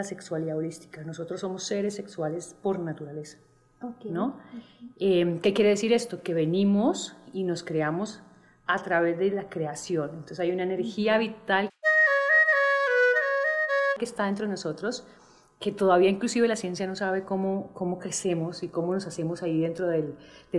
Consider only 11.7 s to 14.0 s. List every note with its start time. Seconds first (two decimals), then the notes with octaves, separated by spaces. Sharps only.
11.84 D#5
12.07 C#5
12.29 D#5
12.47 D#5
12.53 C#5
12.87 B4
13.15 D#5
13.21 C#5
13.44 D#5
13.68 C#5